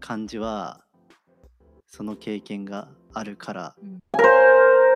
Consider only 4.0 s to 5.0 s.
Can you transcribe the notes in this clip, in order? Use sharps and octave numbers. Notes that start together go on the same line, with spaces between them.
G#5
A#4
C5